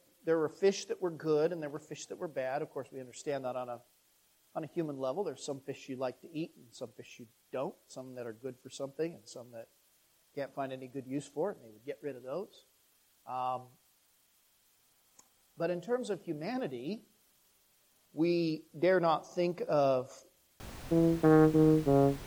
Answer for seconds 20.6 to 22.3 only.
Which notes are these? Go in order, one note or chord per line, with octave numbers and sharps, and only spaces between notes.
E3
D#3
D#3
C#3